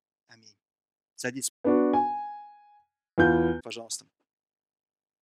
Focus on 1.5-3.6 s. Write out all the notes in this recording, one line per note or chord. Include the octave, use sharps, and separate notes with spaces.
B3 D4 F#4
G#5
E2 B3 F4 G6